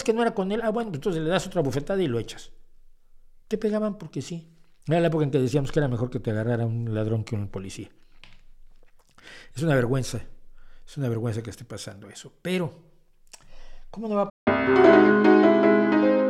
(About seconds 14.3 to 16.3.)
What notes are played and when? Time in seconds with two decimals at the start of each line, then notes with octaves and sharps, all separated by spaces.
14.47 C2
14.66 C3
14.76 F#4
14.84 G#3 E4
14.93 D#4 F#4
15.05 G#3
15.24 G#3 D#4 F#4
15.43 C3 E4
15.63 G#3 E4
15.83 G#3
15.92 D#4
16.02 C4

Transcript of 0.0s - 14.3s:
que no era con él. Ah, bueno, entonces le das otra bufetada y lo echas. Te pegaban porque sí. Era la época en que decíamos que era mejor que te agarrara un ladrón que un policía. Es una vergüenza, es una vergüenza que esté pasando eso. Pero, ¿cómo no va a